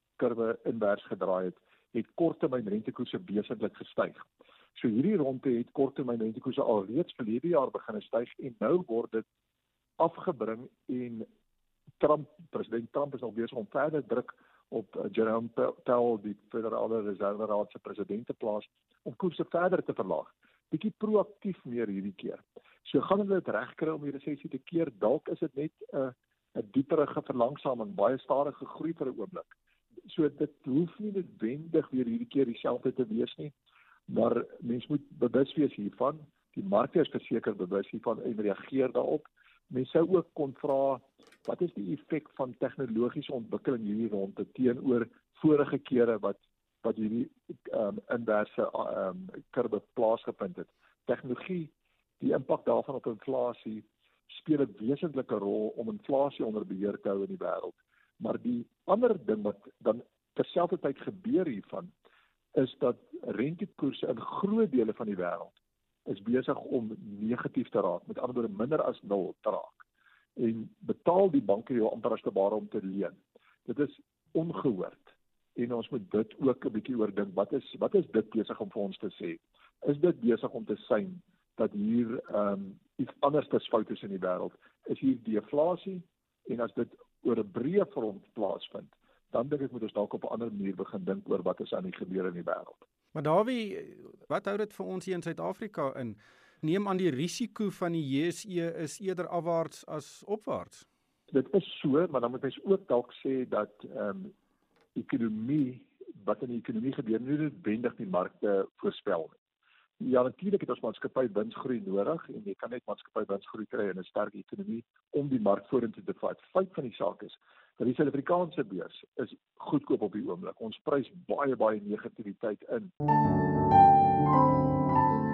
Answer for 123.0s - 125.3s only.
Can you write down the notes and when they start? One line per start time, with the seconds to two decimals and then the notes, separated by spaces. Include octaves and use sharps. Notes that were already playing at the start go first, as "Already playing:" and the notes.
Already playing: D3
123.08 A3 A5
123.24 F#2
123.40 A3
123.55 F#2
123.71 F#2 G5
123.86 F#2
124.01 F#2
124.17 D3
124.26 C6
124.33 C4 B5
124.49 F#2
124.65 F#2
124.80 F#2
124.89 B5
124.95 F#2 A5
125.10 A3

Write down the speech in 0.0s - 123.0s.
kurwe invers gedraai het, het korttermyn rentekoerse besendlik gestyg. So hierdie ronde het korttermyn rentekoerse alreeds verlede jaar begin styg en nou word dit afgebring en Trump president Trump is al besig om verder druk op uh, Jerome Powell die Federale Reserve Raad se president te plaas om koerse verder te verlaag. Bietjie proaktief meer hierdie keer. So gaan hulle dit regkry om die resessie te keer. Dalk is dit net 'n uh, 'n dieperige verlangsaming, baie stadige groei vir 'n oomblik. So dit hoef nie noodwendig weer hierdie keer dieselfde te wees nie, maar mens moet bewus wees hiervan. Die markte is verseker bewus hiervan en reageer daarop. Mens sou ook kon vra wat is die effek van tegnologiese ontwikkeling hierdie rondte teenoor vorige kere wat wat hierdie ehm um, inverse ehm um, kurwe plaasgevind het. Tegnologie, die impak daarvan op inflasie speel 'n wesentlike rol om inflasie onder beheer te hou in die wêreld. Maar die ander ding wat dan terselfdertyd gebeur hiervan is dat rentekoerse in groot dele van die wêreld is besig om negatief te raak, met ander woorde minder as 0 te raak. En betaal die banke jou amper as te bare om te leen. Dit is ongehoord. En ons moet dit ook 'n bietjie oordink. Wat is wat is dit besig om vir ons te sê? Is dit besig om te sien dat hier ehm um, iets anders te fout is in die wêreld? Is hier deflasie en as dit oor 'n breë front plaasvind, dan dink ek moet ons dalk op 'n ander manier begin dink oor wat is aan die gebeur in die wêreld. Maar Dawie, wat hou dit vir ons hier in Suid-Afrika in? Neem aan die risiko van die JSE is eerder afwaarts as opwaarts. Dit is so, maar dan moet mens ook dalk sê dat ehm um, ekonomie wat in die ekonomie gebeur nie noodwendig die markte voorspel nie. Ja, natuurlik het ons maatskappy winsgroei nodig en jy kan net maatskappy winsgroei kry in 'n sterk ekonomie om die mark vorentoe te vat. Feit van die saak is dat die Suid-Afrikaanse beurs is goedkoop op die oomblik. Ons prys baie baie negativiteit in.